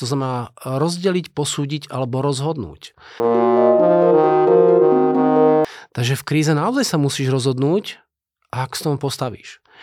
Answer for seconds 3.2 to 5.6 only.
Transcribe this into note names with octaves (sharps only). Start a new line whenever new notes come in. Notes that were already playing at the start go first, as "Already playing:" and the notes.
Already playing: A#2 A#4
F#4
D#5
F3 D#4
A#4
D#3
F#4
F3 A#4
F#4
D#3
C4
D#3 C4
A#4